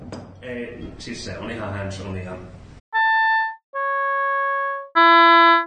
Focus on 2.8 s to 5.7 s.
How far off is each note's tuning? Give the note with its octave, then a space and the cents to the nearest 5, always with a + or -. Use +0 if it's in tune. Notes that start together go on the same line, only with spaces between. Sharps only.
A5 +15
C#5 -5
E4 +30